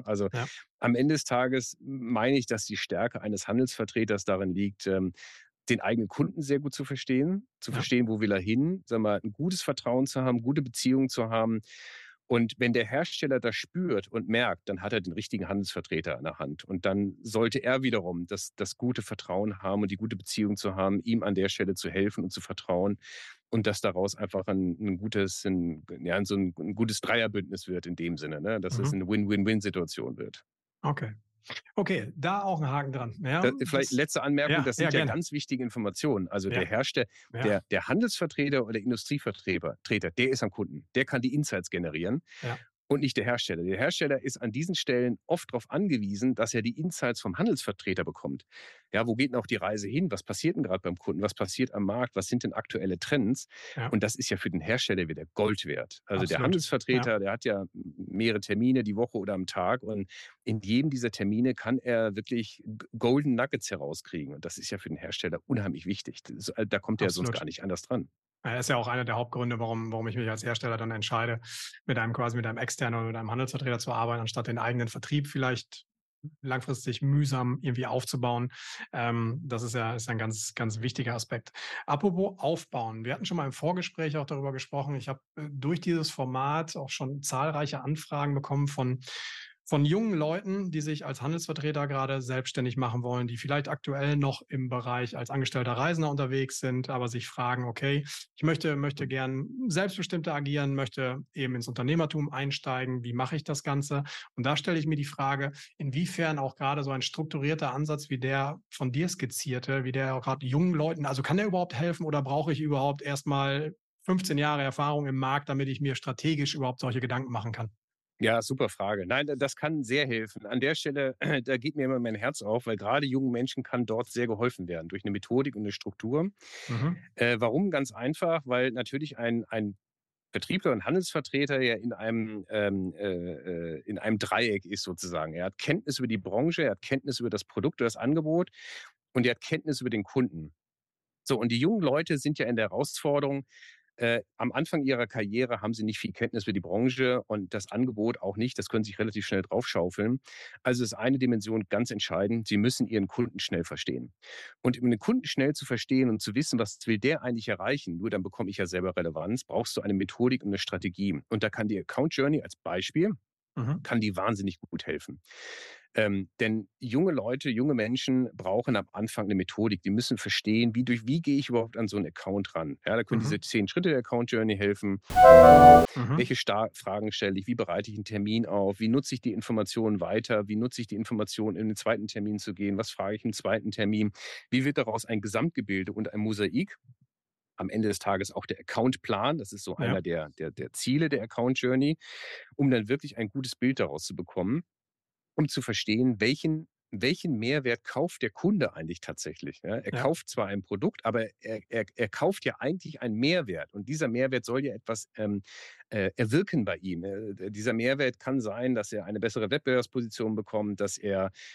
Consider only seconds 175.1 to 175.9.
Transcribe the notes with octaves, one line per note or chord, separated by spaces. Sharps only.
F#5
E2 C5 E5
D5 F#5
D3
D5 F#5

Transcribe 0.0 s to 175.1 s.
Also ja. am Ende des Tages meine ich, dass die Stärke eines Handelsvertreters darin liegt, ähm, den eigenen Kunden sehr gut zu verstehen, zu ja. verstehen, wo will er hin, sagen wir, ein gutes Vertrauen zu haben, gute Beziehungen zu haben. Und wenn der Hersteller das spürt und merkt, dann hat er den richtigen Handelsvertreter an der Hand. Und dann sollte er wiederum das, das gute Vertrauen haben und die gute Beziehung zu haben, ihm an der Stelle zu helfen und zu vertrauen. Und dass daraus einfach ein, ein gutes, ein, ja, so ein, ein, gutes Dreierbündnis wird in dem Sinne, ne? dass mhm. es eine Win-Win-Win-Situation wird. Okay. Okay, da auch ein Haken dran. Ja, das, vielleicht letzte Anmerkung, ja, das sind ja, ja ganz wichtige Informationen. Also der Hersteller, der, der Handelsvertreter oder Industrievertreter, der ist am Kunden. Der kann die Insights generieren und nicht der Hersteller. Der Hersteller ist an diesen Stellen oft darauf angewiesen, dass er die Insights vom Handelsvertreter bekommt. Ja, wo geht denn auch die Reise hin? Was passiert denn gerade beim Kunden? Was passiert am Markt? Was sind denn aktuelle Trends? Ja. Und das ist ja für den Hersteller wieder Gold wert. Also Absolut. der Handelsvertreter, ja. der hat ja mehrere Termine die Woche oder am Tag und in jedem dieser Termine kann er wirklich Golden Nuggets herauskriegen. Und das ist ja für den Hersteller unheimlich wichtig. Da kommt er sonst gar nicht anders dran. Das ist ja auch einer der Hauptgründe, warum, warum ich mich als Hersteller dann entscheide, mit einem quasi mit einem externen oder mit einem Handelsvertreter zu arbeiten, anstatt den eigenen Vertrieb vielleicht langfristig mühsam irgendwie aufzubauen. Ähm, das ist ja ist ein ganz, ganz wichtiger Aspekt. Apropos aufbauen. Wir hatten schon mal im Vorgespräch auch darüber gesprochen. Ich habe äh, durch dieses Format auch schon zahlreiche Anfragen bekommen von von jungen Leuten, die sich als Handelsvertreter gerade selbstständig machen wollen, die vielleicht aktuell noch im Bereich als angestellter Reisender unterwegs sind, aber sich fragen, okay, ich möchte, möchte gern selbstbestimmter agieren, möchte eben ins Unternehmertum einsteigen. Wie mache ich das Ganze? Und da stelle ich mir die Frage, inwiefern auch gerade so ein strukturierter Ansatz wie der von dir skizzierte, wie der auch gerade jungen Leuten, also kann der überhaupt helfen oder brauche ich überhaupt erstmal 15 Jahre Erfahrung im Markt, damit ich mir strategisch überhaupt solche Gedanken machen kann? Ja, super Frage. Nein, das kann sehr helfen. An der Stelle, da geht mir immer mein Herz auf, weil gerade jungen Menschen kann dort sehr geholfen werden durch eine Methodik und eine Struktur. Mhm. Äh, warum? Ganz einfach, weil natürlich ein, ein Vertriebler und Handelsvertreter ja in einem, ähm, äh, äh, in einem Dreieck ist sozusagen. Er hat Kenntnis über die Branche, er hat Kenntnis über das Produkt oder das Angebot und er hat Kenntnis über den Kunden. So, und die jungen Leute sind ja in der Herausforderung, äh, am Anfang ihrer Karriere haben sie nicht viel Kenntnis für die Branche und das Angebot auch nicht. Das können sie sich relativ schnell draufschaufeln. Also ist eine Dimension ganz entscheidend. Sie müssen ihren Kunden schnell verstehen. Und um den Kunden schnell zu verstehen und zu wissen, was will der eigentlich erreichen, nur dann bekomme ich ja selber Relevanz, brauchst du eine Methodik und eine Strategie. Und da kann die Account Journey als Beispiel, mhm. kann die wahnsinnig gut helfen. Ähm, denn junge Leute, junge Menschen brauchen am Anfang eine Methodik. Die müssen verstehen, wie durch wie gehe ich überhaupt an so einen Account ran. Ja, da können mhm. diese zehn Schritte der Account Journey helfen.